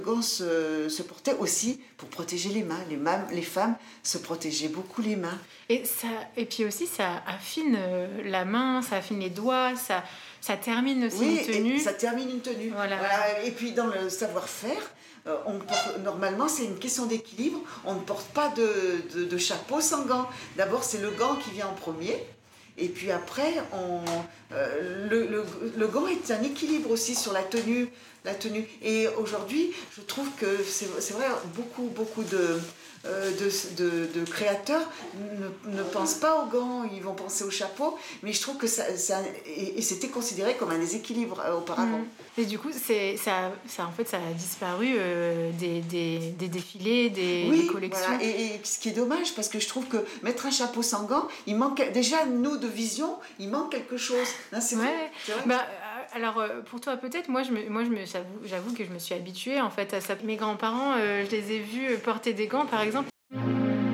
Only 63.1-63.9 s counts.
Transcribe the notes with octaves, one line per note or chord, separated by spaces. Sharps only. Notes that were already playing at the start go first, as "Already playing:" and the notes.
A#2 G#3 C4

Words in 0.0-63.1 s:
gant se, se, portait aussi pour protéger les mains. Les, mains, les femmes se protégeaient beaucoup les mains. Et ça, et puis aussi ça affine la main, ça affine les doigts, ça ça termine aussi une tenue. ça termine une tenue. Voilà. Et puis dans le savoir-faire, euh, normalement, c'est une question d'équilibre. On ne porte pas de, de, chapeau sans gant. D'abord, c'est le gant qui vient en premier. Et puis après, on, euh, le, le, le, gant est un équilibre aussi sur la tenue. La tenue. Et aujourd'hui, je trouve que c'est vrai, beaucoup, beaucoup de, euh, de, créateurs ne, ne, pensent pas aux gants, ils vont penser au chapeau, mais je trouve que ça, et, c'était considéré comme un déséquilibre euh, auparavant. Et du coup, c'est ça, ça, en fait, ça a disparu euh, des, des, des, défilés, des, collections. Et, ce qui est dommage, parce que je trouve que mettre un chapeau sans gants, il manque déjà nous de vision, il manque quelque chose. Hein, c'est vrai. Bah, alors pour toi peut-être, moi je me, moi je me, j'avoue que je me suis habituée en fait à ça. Mes grands-parents, je les ai vus porter des gants par exemple